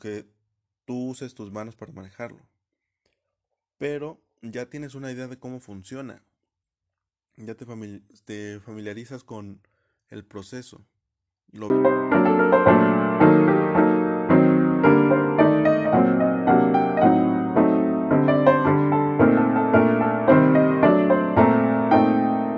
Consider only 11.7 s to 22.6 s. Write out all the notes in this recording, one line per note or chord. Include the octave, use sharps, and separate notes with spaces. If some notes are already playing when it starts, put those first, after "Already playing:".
Already playing: C3 G3 C4 D#4
C5
F#3 A#3 D4 A#4
A4
A#4
C5
A#2 F#3 A3 D4 C5
D#3 F#3 A#3 D#4 A4
G4
F#3 A#3 D#4 A4
D#3 F#3 C4 D#4
D3 G3 A#3 D4 A#4
C5
D#3 A3 D#4 D5
D#5
D#5
A#2 F#3 C4 F#5
D#5
C3 F#3 A#3 D4 F#5
G5
D#5
A2 F#3 C4 D#4 F#5
F#3 A3 C4 D#4
D3 G3 C4 D#5
D5
C5
D3 G3 D4
A4
A#2 A3 C4 D#4 A#4
A4
A4
A#2 A3 D4 A#4
A4
C3 D#3 G3 C4 D#4 C5
D#5
F#3 A3 D4 D5
C5
A#2 A3 C4 A#5
A#2 A3 C4 D#4 G5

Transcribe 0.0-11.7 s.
que tú uses tus manos para manejarlo. Pero ya tienes una idea de cómo funciona. Ya te, te familiarizas con el proceso, lo